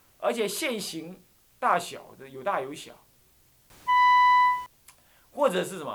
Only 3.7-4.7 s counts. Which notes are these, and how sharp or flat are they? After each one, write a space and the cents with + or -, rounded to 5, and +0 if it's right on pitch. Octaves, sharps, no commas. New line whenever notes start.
B5 +10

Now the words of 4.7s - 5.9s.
或者是什么？